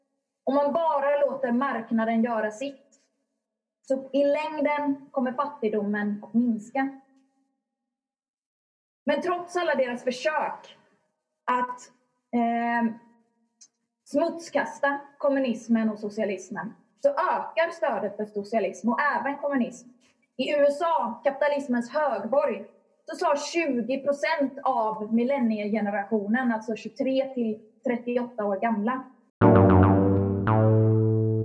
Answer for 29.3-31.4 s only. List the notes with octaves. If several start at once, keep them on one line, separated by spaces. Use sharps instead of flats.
A2 F#3 A#3 D4
G2
F#2
G2
A2